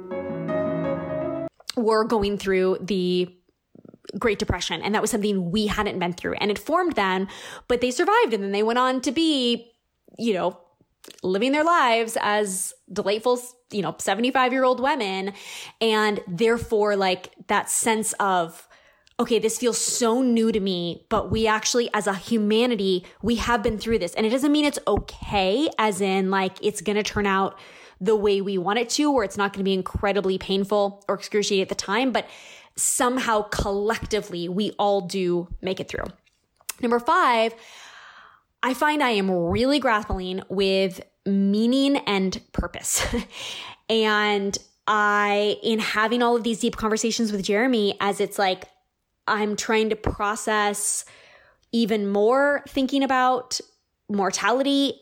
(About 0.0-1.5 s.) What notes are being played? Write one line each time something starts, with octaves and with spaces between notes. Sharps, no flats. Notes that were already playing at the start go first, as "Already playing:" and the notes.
Already playing: F#3
F#2 C#5
E3
F#2 D#5
E3
E2 C#5
C#5
C#3
D#5
C#3 E4 E5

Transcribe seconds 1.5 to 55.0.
were going through the Great Depression. And that was something we hadn't been through and it formed then, but they survived and then they went on to be, you know, living their lives as delightful, you know, 75 year old women. And therefore, like that sense of, okay, this feels so new to me, but we actually, as a humanity, we have been through this. And it doesn't mean it's okay, as in like it's going to turn out the way we want it to, or it's not going to be incredibly painful or excruciating at the time, but somehow collectively we all do make it through. Number five, I find I am really grappling with meaning and purpose. and I, in having all of these deep conversations with Jeremy, as it's like I'm trying to process even more thinking about mortality.